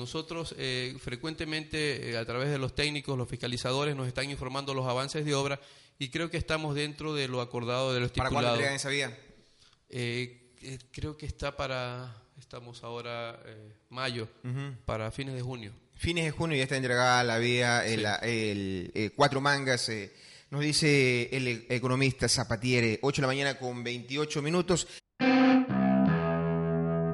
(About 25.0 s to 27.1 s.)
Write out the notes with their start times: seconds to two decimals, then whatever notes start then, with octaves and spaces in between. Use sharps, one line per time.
25.21 B3 C4
25.69 C2
26.07 E2